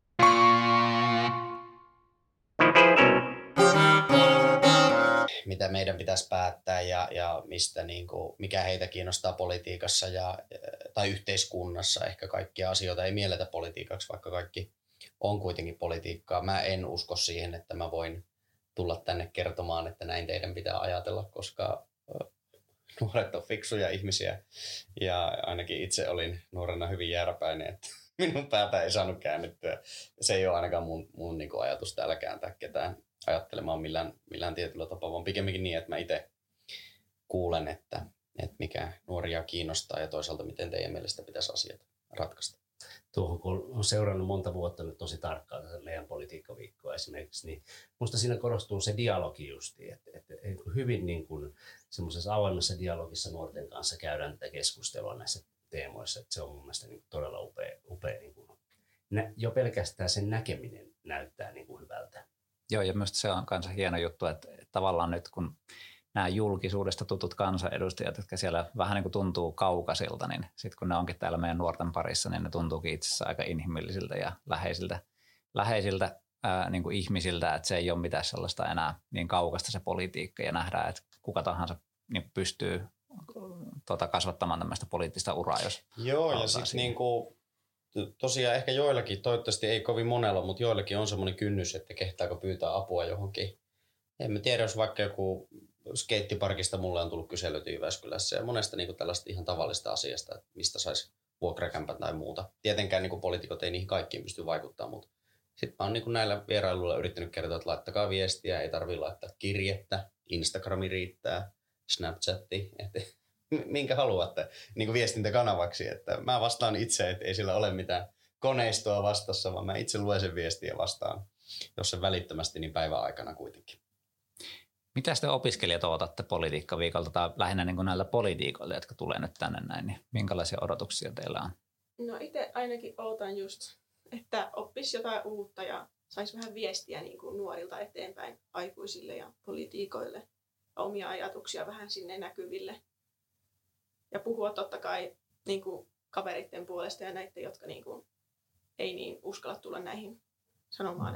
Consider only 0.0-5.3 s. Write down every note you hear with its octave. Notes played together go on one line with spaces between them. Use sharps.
A#2 F4 C#6
A#2 D#3 F3 E4
F3 E4 G#4 B4 C5
C2 B2 C#4 A#4 E5
C#3 F3 G4
D#3 G3
C3 D#3 C#4
D#3 C4 C#4
A#2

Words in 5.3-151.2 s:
mitä meidän pitäisi päättää ja, ja mistä, niin kuin, mikä heitä kiinnostaa politiikassa ja, tai yhteiskunnassa. Ehkä kaikkia asioita ei mielletä politiikaksi, vaikka kaikki on kuitenkin politiikkaa. Mä en usko siihen, että mä voin tulla tänne kertomaan, että näin teidän pitää ajatella, koska nuoret on fiksuja ihmisiä ja ainakin itse olin nuorena hyvin jääräpäinen, että minun päätä ei saanut käännettyä. Se ei ole ainakaan mun, mun niin ajatus täällä kääntää ketään ajattelemaan millään, millään tietyllä tapaa, vaan pikemminkin niin, että mä itse kuulen, että, että mikä nuoria kiinnostaa ja toisaalta miten teidän mielestä pitäisi asiat ratkaista. Tuohon kun on seurannut monta vuotta nyt tosi tarkkaan meidän politiikkaviikkoa esimerkiksi, niin minusta siinä korostuu se dialogi justi, että, että hyvin niin kuin semmoisessa avoimessa dialogissa nuorten kanssa käydään tätä keskustelua näissä teemoissa. Että se on mun mielestä niin todella upea. upea niin kuin, jo pelkästään sen näkeminen näyttää niin kuin hyvältä. Joo, ja myös se on kanssa hieno juttu, että tavallaan nyt kun nämä julkisuudesta tutut kansanedustajat, jotka siellä vähän niin kuin tuntuu kaukaisilta, niin sitten kun ne onkin täällä meidän nuorten parissa, niin ne tuntuukin itse asiassa aika inhimillisiltä ja läheisiltä, läheisiltä ää, niin kuin ihmisiltä, että se ei ole mitään sellaista enää niin kaukasta se politiikka ja nähdään, että kuka tahansa niin pystyy tuota, kasvattamaan tämmöistä poliittista uraa, jos Joo, ja sitten niin kuin, tosiaan ehkä joillakin, toivottavasti ei kovin monella, mutta joillakin on semmoinen kynnys, että kehtaako pyytää apua johonkin. En mä tiedä, jos vaikka joku skeittiparkista mulle on tullut kyselyt Jyväskylässä ja monesta niin kuin tällaista ihan tavallista asiasta, että mistä saisi vuokrakämpät tai muuta. Tietenkään niin poliitikot ei niihin kaikkiin pysty vaikuttamaan, mutta sitten mä oon niin näillä vierailuilla yrittänyt kertoa, että laittakaa viestiä, ei tarvitse laittaa kirjettä, Instagrami riittää, Snapchatti, että minkä haluatte niin kuin viestintäkanavaksi. Että mä vastaan itse, että ei sillä ole mitään koneistoa vastassa, vaan mä itse luen sen viestiä vastaan, jos se välittömästi, niin päivän aikana kuitenkin. Mitä te opiskelijat odotatte politiikkaviikolta tai lähinnä niin kuin näiltä politiikoilta, jotka tulee nyt tänne näin, niin minkälaisia odotuksia teillä on? No itse ainakin odotan just, että oppisi jotain uutta ja saisi vähän viestiä niin kuin nuorilta eteenpäin aikuisille ja politiikoille. Omia ajatuksia vähän sinne näkyville. Ja puhua totta kai niin kuin kaveritten puolesta ja näiden, jotka niin kuin, ei niin uskalla tulla näihin sanomaan